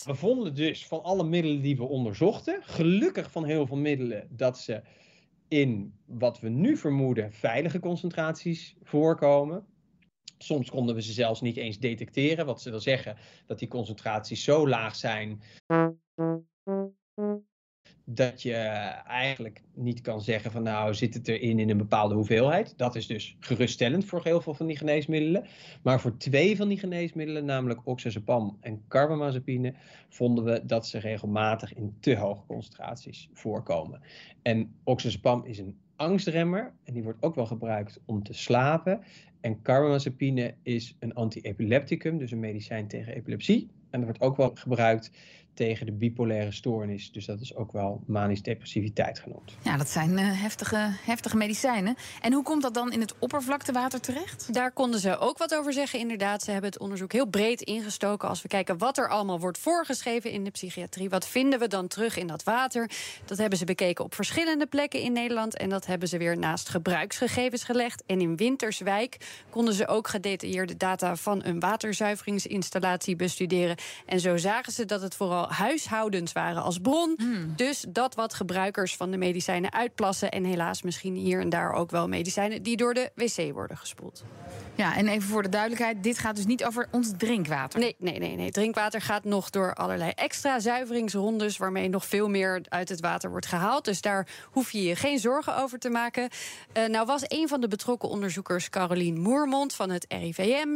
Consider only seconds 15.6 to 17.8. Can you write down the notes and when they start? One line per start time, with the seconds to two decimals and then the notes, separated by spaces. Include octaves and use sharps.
15.70 E3
16.19 E3
16.68 G3
17.18 G#3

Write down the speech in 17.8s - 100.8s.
dat je eigenlijk niet kan zeggen van nou zit het erin in een bepaalde hoeveelheid. Dat is dus geruststellend voor heel veel van die geneesmiddelen. Maar voor twee van die geneesmiddelen, namelijk oxazepam en carbamazepine, vonden we dat ze regelmatig in te hoge concentraties voorkomen. En oxazepam is een angstremmer en die wordt ook wel gebruikt om te slapen. En carbamazepine is een anti-epilepticum, dus een medicijn tegen epilepsie. En dat wordt ook wel gebruikt tegen de bipolaire stoornis. Dus dat is ook wel manisch depressiviteit genoemd. Ja, dat zijn uh, heftige, heftige medicijnen. En hoe komt dat dan in het oppervlaktewater terecht? Daar konden ze ook wat over zeggen. Inderdaad, ze hebben het onderzoek heel breed ingestoken. Als we kijken wat er allemaal wordt voorgeschreven in de psychiatrie, wat vinden we dan terug in dat water? Dat hebben ze bekeken op verschillende plekken in Nederland. En dat hebben ze weer naast gebruiksgegevens gelegd. En in Winterswijk konden ze ook gedetailleerde data van een waterzuiveringsinstallatie bestuderen. En zo zagen ze dat het vooral huishoudens waren als bron. Hmm. Dus dat wat gebruikers van de medicijnen uitplassen. En helaas misschien hier en daar ook wel medicijnen die door de wc worden gespoeld. Ja, en even voor de duidelijkheid: dit gaat dus niet over ons drinkwater. Nee, nee, nee. nee. Drinkwater gaat nog door allerlei extra zuiveringsrondes. waarmee nog veel meer uit het water wordt gehaald. Dus daar hoef je je geen zorgen over te maken. Uh, nou, was een van de betrokken onderzoekers, Carolien Moermond van het RIVM.